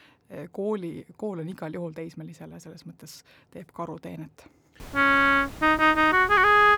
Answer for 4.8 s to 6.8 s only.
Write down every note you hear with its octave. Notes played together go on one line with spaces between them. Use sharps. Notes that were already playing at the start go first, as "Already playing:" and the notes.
C#4
D#4
D#4
D#4
F#4
G#4
F#4
G#4